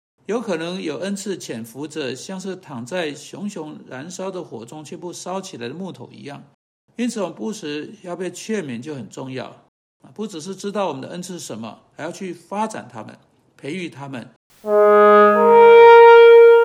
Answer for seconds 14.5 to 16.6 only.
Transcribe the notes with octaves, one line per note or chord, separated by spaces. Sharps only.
G#3
A#4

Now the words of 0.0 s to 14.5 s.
有可能有恩赐潜伏着，像是躺在熊熊燃烧的火中却不烧起来的木头一样。因此，我们不时要被劝勉就很重要啊！不只是知道我们的恩赐是什么，还要去发展他们。培育他们，